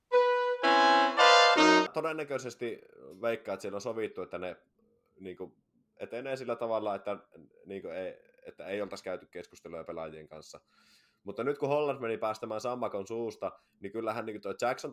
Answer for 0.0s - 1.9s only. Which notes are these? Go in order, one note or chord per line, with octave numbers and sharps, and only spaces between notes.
B4
C4 C#4 E4 B4 C5 G#5
B4 C5 D5 D#5 F5 A5
F#2 D#4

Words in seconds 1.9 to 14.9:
todennäköisesti veikkaan, että siellä on sovittu, että ne niin kuin, etenee sillä tavalla, että, niin kuin, ei, että ei oltaisi käyty keskustelua pelaajien kanssa. Mutta nyt kun Holland meni päästämään sammakon suusta, niin kyllähän niin tuo Jackson